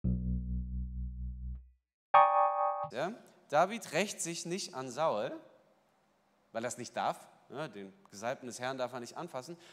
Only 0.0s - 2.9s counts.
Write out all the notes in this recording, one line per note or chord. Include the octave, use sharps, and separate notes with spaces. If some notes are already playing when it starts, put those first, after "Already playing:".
B1
D5 G5 G#5 A#5 C#6 D#6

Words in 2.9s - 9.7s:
Ja? David rächt sich nicht an Saul, weil er es nicht darf. Ja, den Gesalbten des Herrn darf er nicht anfassen.